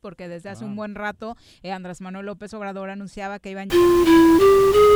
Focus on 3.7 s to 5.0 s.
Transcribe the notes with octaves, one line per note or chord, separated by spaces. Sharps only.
F4
E4
G4
G#4